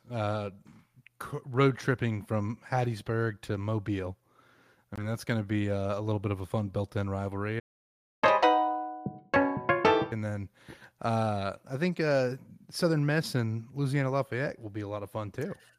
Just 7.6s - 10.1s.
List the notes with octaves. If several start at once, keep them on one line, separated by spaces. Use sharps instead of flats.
G3 G#3 C5 C#5 D#5 A5
D#4 B4 F#5
B2 C#4 C#5
F4 C#5
D#3 E3 G4 A4 A5